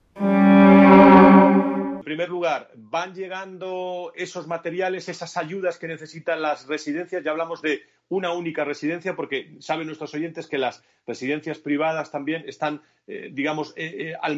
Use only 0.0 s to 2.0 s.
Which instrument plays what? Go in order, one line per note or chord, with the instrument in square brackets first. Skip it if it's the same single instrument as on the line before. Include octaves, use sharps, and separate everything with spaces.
[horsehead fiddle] G3 C#4